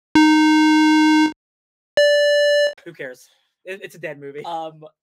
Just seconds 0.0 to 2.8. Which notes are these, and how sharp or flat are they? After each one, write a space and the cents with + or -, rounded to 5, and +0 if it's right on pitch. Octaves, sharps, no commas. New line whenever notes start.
D#4 -10
D5 -10